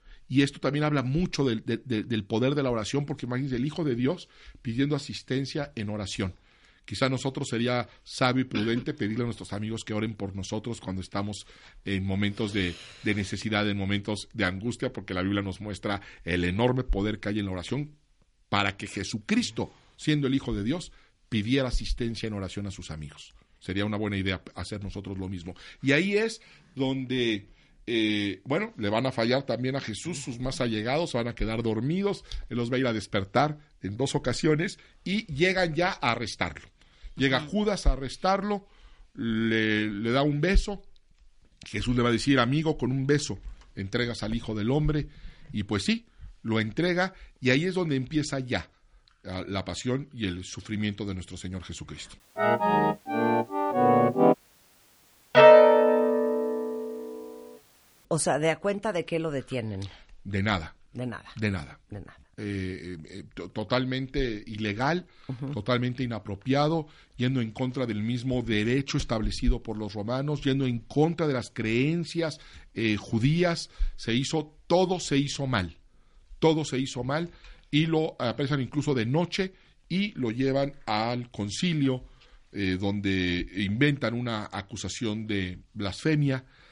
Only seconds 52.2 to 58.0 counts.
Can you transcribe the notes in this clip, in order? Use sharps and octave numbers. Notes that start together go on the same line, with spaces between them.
A#2 G#3 G#4 E5 F#5 A#5
D#2 F#3 G#3 D#5 G#5 A#5
A#2 A3 D4 G5
D4 G4
A#2 D3 B3 F#4 C#5
D3 E3 G#3 B3 C#4 G4
B3 D#4 A4 D5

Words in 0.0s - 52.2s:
y esto también habla mucho del, de- de- del poder de la oración, porque imagínense el Hijo de Dios pidiendo asistencia en oración. Quizá nosotros sería sabio y prudente pedirle a nuestros amigos que oren por nosotros cuando estamos en momentos de, de necesidad, en momentos de angustia, porque la Biblia nos muestra el enorme poder que hay en la oración para que Jesucristo, siendo el Hijo de Dios, pidiera asistencia en oración a sus amigos. Sería una buena idea hacer nosotros lo mismo. Y ahí es donde, eh, bueno, le van a fallar también a Jesús, sus más allegados, van a quedar dormidos, él los va a ir a despertar en dos ocasiones y llegan ya a arrestarlo. Llega Judas a arrestarlo, le, le da un beso, Jesús le va a decir, amigo, con un beso entregas al Hijo del Hombre, y pues sí, lo entrega, y ahí es donde empieza ya la pasión y el sufrimiento de nuestro Señor Jesucristo.